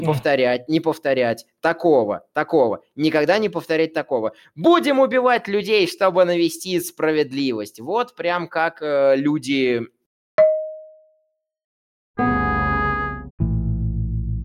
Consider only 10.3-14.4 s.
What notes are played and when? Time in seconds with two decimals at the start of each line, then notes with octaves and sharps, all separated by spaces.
10.38 D#5
12.19 F1 C2 C#3 B3 G#4
13.40 A#1 A2 E3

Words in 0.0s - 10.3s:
повторять, не повторять такого, такого. Никогда не повторять такого. Будем убивать людей, чтобы навести справедливость. Вот прям как э, люди